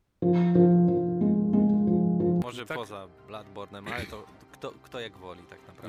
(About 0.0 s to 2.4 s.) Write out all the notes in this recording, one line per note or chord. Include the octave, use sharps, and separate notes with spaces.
F3
F3
F3
G#3
G#3
F3
F3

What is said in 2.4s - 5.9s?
Może tak... poza Bloodborne'em, ale to kto, kto jak woli tak naprawdę.